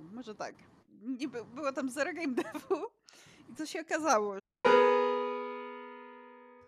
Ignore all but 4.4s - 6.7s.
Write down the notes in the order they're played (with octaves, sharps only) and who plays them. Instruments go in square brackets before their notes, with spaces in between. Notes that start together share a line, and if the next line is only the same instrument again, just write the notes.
[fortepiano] B3 G#4 A#4 B4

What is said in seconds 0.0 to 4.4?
może tak. Nie, by- było tam zero game devu i to się okazało,